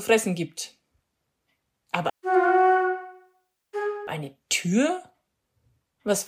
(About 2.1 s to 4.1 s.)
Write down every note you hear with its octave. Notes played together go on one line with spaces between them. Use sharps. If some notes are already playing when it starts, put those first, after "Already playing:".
F#4
F4
F#4
G#4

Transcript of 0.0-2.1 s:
fressen gibt. Aber